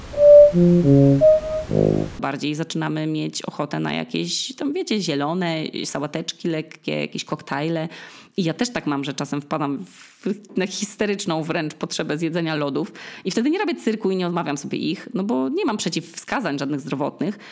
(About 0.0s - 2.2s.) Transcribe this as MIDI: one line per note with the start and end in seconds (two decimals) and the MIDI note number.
0.14 0.44 74
0.53 0.79 53
0.84 1.14 49
1.22 1.57 75
1.70 2.00 32